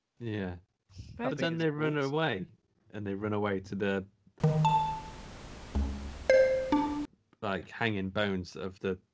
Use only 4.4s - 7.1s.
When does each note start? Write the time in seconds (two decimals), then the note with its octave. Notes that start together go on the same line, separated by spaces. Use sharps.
4.44 D#3
4.65 A5
5.75 C#2
6.30 C5
6.72 D4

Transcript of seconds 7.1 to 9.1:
like hanging bones of the